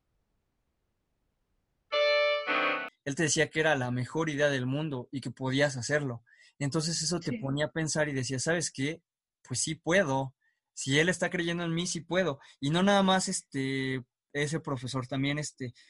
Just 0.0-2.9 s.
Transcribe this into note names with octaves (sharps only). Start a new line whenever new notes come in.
A4 D5
D#3 F#3 A3 B3 C4 D4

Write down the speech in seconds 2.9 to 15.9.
él te decía que era la mejor idea del mundo y que podías hacerlo. Entonces eso te Sí. ponía a pensar y decía, ¿sabes qué? Pues sí puedo. Si él está creyendo en mí, sí puedo. Y no nada más este ese profesor, también este,